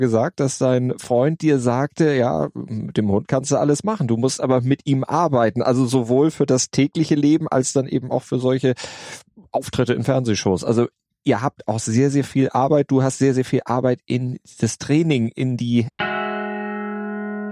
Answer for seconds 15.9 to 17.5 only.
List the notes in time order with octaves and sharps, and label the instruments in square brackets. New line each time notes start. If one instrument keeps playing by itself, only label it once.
[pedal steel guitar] G#3 F#4 E5